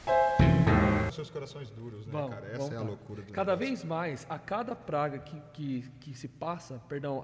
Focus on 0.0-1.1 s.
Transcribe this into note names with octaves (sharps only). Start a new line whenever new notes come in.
C5 E5 G#5
F1 F#2 E3
E1 D#2 G#2